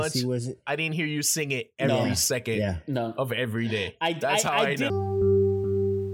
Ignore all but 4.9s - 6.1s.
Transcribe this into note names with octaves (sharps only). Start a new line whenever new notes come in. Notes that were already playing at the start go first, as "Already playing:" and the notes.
Already playing: G2 G4
G2
G2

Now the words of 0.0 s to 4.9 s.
much? He wasn't. I didn't hear you sing it every No. second Yeah. No, of every day. I, That's I, how I, I, did know.